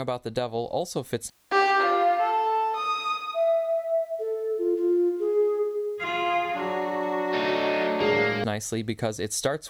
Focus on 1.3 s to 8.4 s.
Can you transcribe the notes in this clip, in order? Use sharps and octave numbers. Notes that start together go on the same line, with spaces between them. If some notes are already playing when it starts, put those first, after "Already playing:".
G4
F4
A4
D#6
E5
A4
F4
F4
G#4
F4 G#4
F#3 D4 F#4
A3 D#4
A2 G#3 A#3 G#4